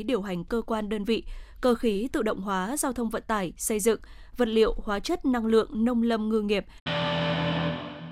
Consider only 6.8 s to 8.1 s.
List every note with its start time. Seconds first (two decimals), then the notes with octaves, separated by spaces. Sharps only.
6.87 E2 D4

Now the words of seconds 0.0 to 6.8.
điều hành cơ quan đơn vị, cơ khí tự động hóa, giao thông vận tải, xây dựng, vật liệu, hóa chất, năng lượng, nông lâm ngư nghiệp,